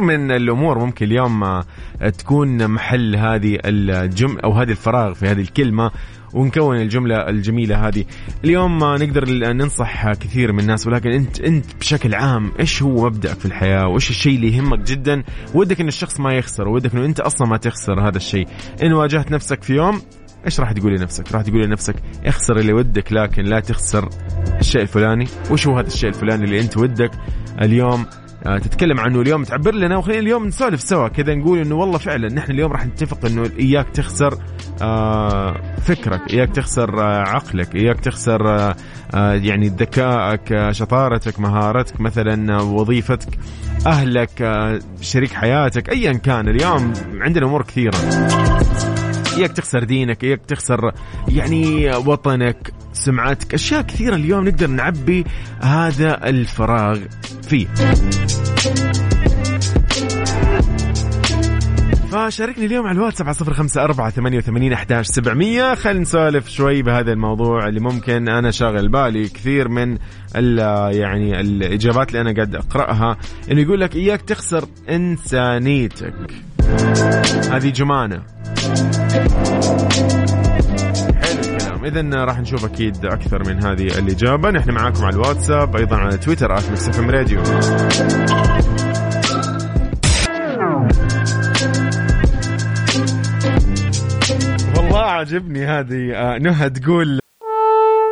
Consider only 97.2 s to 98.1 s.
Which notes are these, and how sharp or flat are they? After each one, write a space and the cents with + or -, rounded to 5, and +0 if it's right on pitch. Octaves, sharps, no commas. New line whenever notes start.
A4 +0